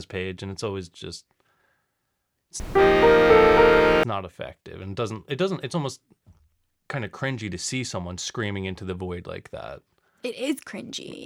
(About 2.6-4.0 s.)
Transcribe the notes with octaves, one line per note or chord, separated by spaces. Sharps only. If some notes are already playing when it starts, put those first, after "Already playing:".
F3 A#3 D#4 G4
A#4
A4
A#4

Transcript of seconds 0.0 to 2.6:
page. And it's always just, it's